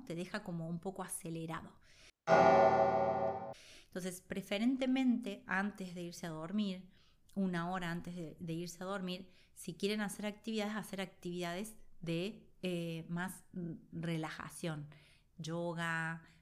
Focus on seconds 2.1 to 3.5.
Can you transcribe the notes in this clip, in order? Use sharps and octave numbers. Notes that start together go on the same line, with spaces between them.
F#2 A2 C3 E3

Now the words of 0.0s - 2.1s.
Te deja como un poco acelerado.